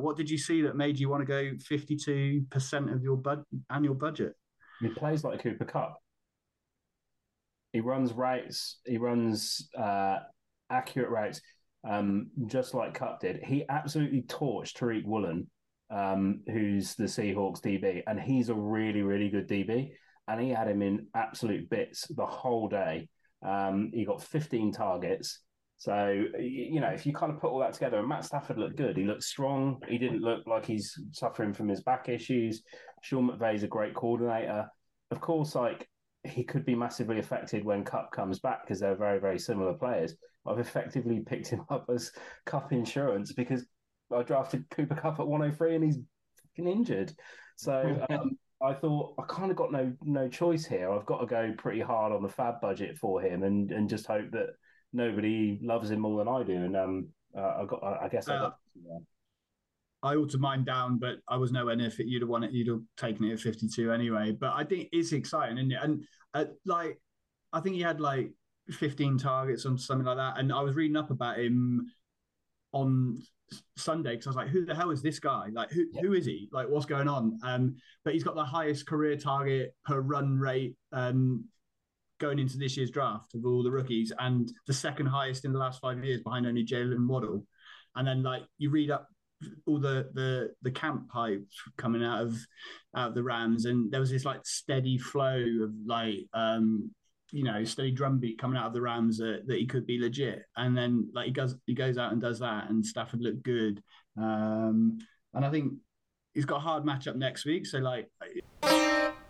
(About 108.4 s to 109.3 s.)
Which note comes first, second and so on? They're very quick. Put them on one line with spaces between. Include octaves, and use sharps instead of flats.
D4 C4 D#4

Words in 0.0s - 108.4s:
What did you see that made you want to go 52% of your bud- annual budget? He plays like a Cooper Kupp. He runs routes. He runs uh, accurate routes, um, just like Kupp did. He absolutely torched Tariq Woolen, um, who's the Seahawks DB, and he's a really, really good DB. And he had him in absolute bits the whole day. Um, he got 15 targets. So, you know, if you kind of put all that together, and Matt Stafford looked good. He looked strong. He didn't look like he's suffering from his back issues. Sean McVay's a great coordinator. Of course, like he could be massively affected when Kupp comes back because they're very, very similar players. I've effectively picked him up as Kupp insurance because I drafted Cooper Kupp at 103 and he's injured. So um, I thought I kind of got no no choice here. I've got to go pretty hard on the fab budget for him and and just hope that nobody loves him more than I do. And um, uh, I got I guess I got. Uh, I altered mine down, but I was nowhere near fit. You'd have won it. You'd have taken it at 52 anyway. But I think it's exciting, isn't it? And uh, like, I think he had like 15 targets or something like that. And I was reading up about him on Sunday because I was like, who the hell is this guy? Like, who yeah. who is he? Like, what's going on? Um, but he's got the highest career target per run rate um, going into this year's draft of all the rookies, and the second highest in the last five years, behind only Jaylen Waddle. And then like you read up all the the the camp hype coming out of out of the Rams, and there was this like steady flow of like um, you know steady drumbeat coming out of the Rams that, that he could be legit. And then like he goes he goes out and does that, and Stafford looked good. Um, and I think he's got a hard matchup next week, so like